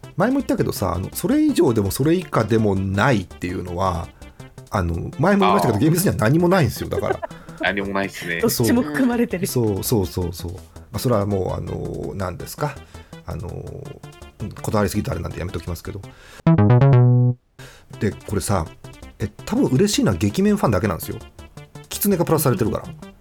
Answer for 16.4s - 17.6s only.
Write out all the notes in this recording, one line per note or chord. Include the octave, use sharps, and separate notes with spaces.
E3
G#2
B2
C#3
B2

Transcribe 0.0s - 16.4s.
前も言ったけどさあのそれ以上でもそれ以下でもないっていうのはあの前も言いましたけど厳密には何もないんですよだから。何もないですね。どっちも含まれてる。そうそうそうそう、まあ、それはもうあの何ですか？あのうんこだわりすぎたあれなんでやめときますけど。